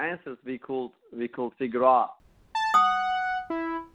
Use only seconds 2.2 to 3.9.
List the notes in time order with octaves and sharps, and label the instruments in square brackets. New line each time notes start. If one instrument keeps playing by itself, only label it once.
[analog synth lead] A5
[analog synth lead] F#5 [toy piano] A5 D#6
[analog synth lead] E4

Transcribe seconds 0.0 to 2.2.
answers, we could we could figure out